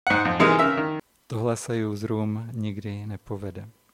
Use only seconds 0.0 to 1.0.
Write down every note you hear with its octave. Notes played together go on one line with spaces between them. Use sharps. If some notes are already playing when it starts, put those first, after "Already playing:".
G#2 F#5
F2
C3 E3 G#3 D#4 A#4
C#3 A#4 E5 E6
D#3